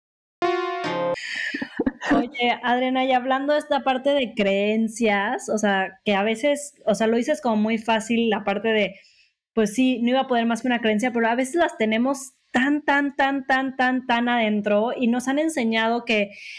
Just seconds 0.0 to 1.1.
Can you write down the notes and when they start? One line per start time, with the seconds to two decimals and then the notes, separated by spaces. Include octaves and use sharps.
0.42 F4 F#4
0.84 C#3 F3 D#4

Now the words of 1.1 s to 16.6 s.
Oye, Adriana, y hablando de esta parte de creencias, o sea, que a veces, o sea, lo dices como muy fácil, la parte de, pues sí, no iba a poder más que una creencia, pero a veces las tenemos tan, tan, tan, tan, tan, tan adentro y nos han enseñado que